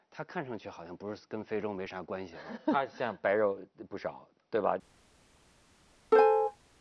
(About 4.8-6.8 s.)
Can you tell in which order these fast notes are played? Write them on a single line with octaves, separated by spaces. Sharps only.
A4 C5 G#5